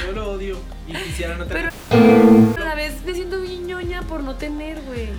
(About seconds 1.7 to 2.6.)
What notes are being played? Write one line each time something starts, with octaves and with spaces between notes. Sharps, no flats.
A2 A#3 B3